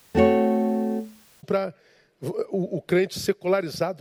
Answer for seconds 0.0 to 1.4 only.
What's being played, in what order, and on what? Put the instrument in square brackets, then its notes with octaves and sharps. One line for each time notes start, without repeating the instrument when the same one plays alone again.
[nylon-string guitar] A3 C4 F#4 C#5